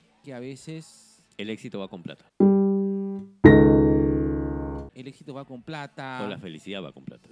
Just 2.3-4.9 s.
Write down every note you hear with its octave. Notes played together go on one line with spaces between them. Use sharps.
G3
C#2 D#3 A4 A#6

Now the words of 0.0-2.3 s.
que a veces El éxito va con plata.